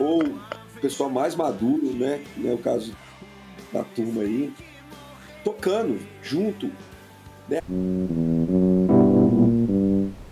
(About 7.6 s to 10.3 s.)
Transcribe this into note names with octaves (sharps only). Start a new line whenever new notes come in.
F#2
E2
F#2
G2 B2 G3 B3 E4
A#2
G2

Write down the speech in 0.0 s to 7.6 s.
ou pessoal mais maduro, né? né o caso da turma aí, tocando junto. Né?